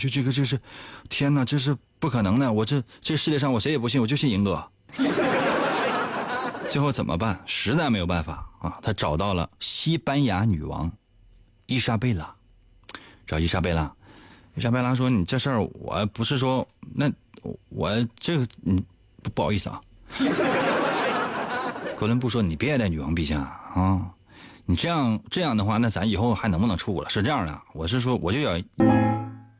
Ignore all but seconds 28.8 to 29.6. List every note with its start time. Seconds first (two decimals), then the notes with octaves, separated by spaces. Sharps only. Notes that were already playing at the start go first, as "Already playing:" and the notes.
Already playing: A2 C4
28.89 G#5